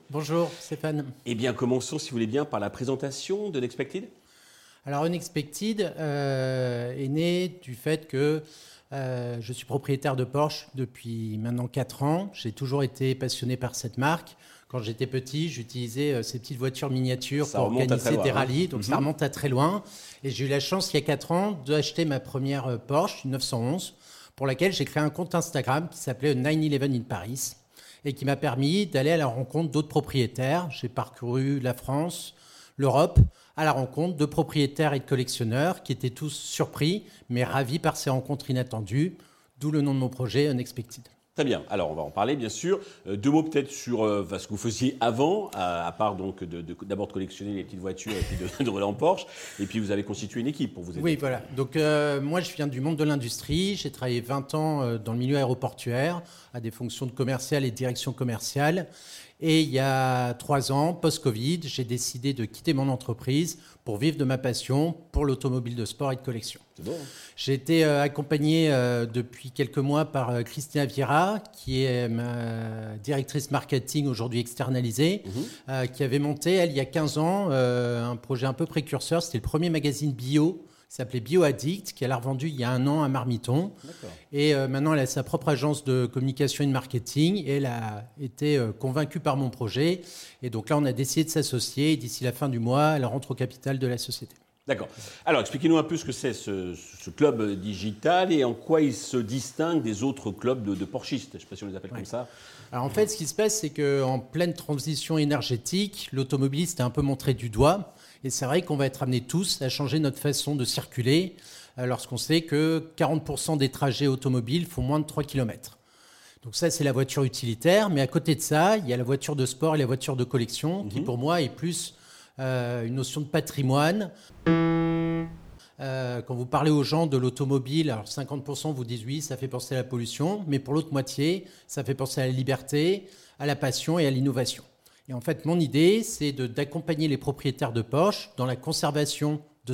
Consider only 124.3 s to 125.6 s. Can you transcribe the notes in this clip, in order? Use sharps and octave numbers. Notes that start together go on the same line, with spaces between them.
E3